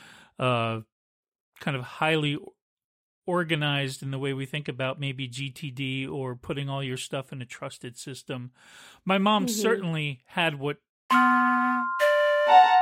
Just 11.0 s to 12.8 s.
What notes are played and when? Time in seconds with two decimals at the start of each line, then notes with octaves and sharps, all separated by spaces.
11.11 B3 C6 F6
12.00 D5
12.47 F#5 A5 A#5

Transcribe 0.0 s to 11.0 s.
uh, kind of highly organized in the way we think about maybe GTD or putting all your stuff in a trusted system. My mom certainly had what